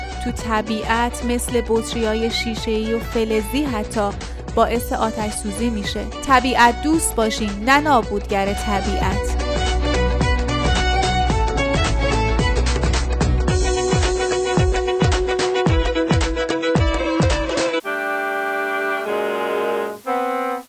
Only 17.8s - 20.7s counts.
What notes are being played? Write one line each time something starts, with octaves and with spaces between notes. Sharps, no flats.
G3 A3 D4 G4
F#2 A#2 G#3
B3 C4